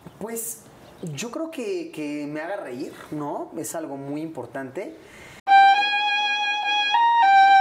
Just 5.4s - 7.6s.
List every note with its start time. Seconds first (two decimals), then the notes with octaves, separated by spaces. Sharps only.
5.49 G5
5.78 G#5
6.65 G#5
6.94 A#5
7.23 G5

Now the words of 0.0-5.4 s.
Pues yo creo que, que me haga reír, ¿no? Es algo muy importante.